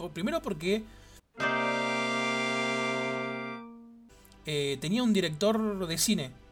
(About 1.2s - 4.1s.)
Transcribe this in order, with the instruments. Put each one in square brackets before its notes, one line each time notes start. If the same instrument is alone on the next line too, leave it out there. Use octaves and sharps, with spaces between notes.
[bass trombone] C3 [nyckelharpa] A#3 D6 [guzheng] D#4 C5 D5 [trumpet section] G4 F5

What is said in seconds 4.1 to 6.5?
eh, tenía un director de cine.